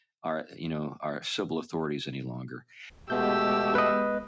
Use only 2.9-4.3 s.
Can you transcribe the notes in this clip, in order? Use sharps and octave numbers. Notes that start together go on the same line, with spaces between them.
B2 G#3 A3 B3 G4 E6 G6
B4 D#5